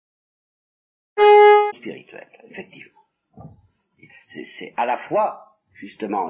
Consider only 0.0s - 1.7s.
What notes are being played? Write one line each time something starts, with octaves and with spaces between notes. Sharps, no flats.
G#4